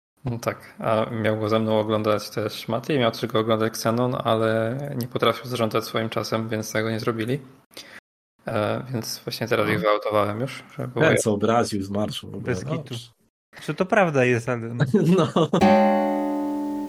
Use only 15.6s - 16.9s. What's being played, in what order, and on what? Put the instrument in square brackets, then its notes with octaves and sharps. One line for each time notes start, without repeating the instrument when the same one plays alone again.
[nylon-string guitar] G#3 D4 F#4 C#5 F5 G5